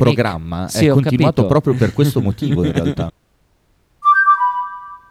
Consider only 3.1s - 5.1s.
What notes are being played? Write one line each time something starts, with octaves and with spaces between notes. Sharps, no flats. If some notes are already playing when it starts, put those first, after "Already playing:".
D6
G6
D6
B5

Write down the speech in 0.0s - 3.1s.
programma Sì, è continuato capito. proprio per questo motivo in realtà.